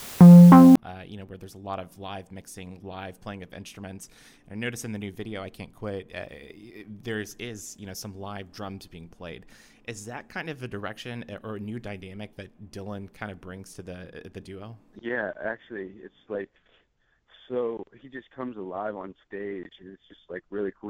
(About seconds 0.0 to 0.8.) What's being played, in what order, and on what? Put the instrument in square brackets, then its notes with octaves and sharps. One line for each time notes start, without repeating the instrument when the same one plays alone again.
[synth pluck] F3
C4